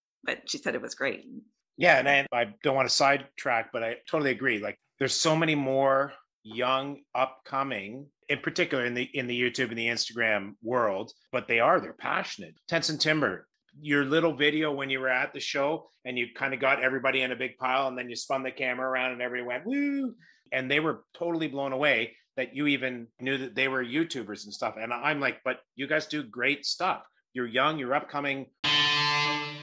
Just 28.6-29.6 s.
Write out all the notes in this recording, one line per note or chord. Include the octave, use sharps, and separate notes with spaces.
D3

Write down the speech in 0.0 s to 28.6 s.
but she said it was great. Yeah, and I, I don't want to sidetrack, but I totally agree. Like, there's so many more young, upcoming, in particular in the in the YouTube and the Instagram world, but they are they're passionate. Tenson Timber, your little video when you were at the show and you kind of got everybody in a big pile, and then you spun the camera around and everybody went woo, and they were totally blown away that you even knew that they were YouTubers and stuff. And I'm like, but you guys do great stuff. You're young, you're upcoming.